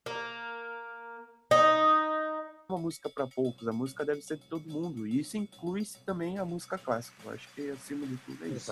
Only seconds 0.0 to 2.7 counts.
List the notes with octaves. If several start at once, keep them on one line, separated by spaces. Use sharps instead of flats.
A#3
D#4